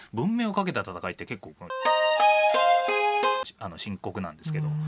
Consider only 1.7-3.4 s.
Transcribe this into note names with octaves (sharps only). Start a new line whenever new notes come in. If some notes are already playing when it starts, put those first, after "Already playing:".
Already playing: C5
D#5 A#5
D#5 G#5
C5 F5
G#4 G#5
C5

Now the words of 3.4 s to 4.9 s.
あの深刻なんですけど